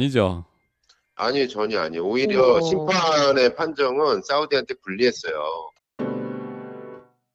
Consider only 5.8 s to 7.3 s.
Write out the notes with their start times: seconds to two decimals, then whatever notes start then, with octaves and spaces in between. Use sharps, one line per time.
5.99 B2 D3 G3 A3 B3 C4